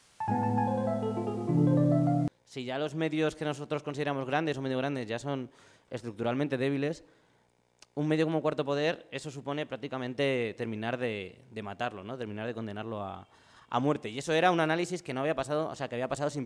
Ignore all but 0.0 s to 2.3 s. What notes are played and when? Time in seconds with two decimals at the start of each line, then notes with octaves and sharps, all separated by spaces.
0.20 A5
0.28 A2 G#3 B3 G#5
0.43 A5
0.58 G#5
0.67 C5
0.78 C5
0.87 E5
1.03 A4
1.17 F4
1.27 G#4
1.37 F4
1.47 C3 E3 B3 D4 F4
1.57 A4
1.67 C5
1.77 D5
1.92 E5
2.07 F5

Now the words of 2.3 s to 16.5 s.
si ya los medios que nosotros consideramos grandes o medio grandes ya son estructuralmente débiles, un medio como Cuarto Poder, eso supone prácticamente terminar de, matarlo, ¿no? terminar de condenarlo a, a muerte. Y eso era un análisis que no había pasado, o sea, que había pasado sin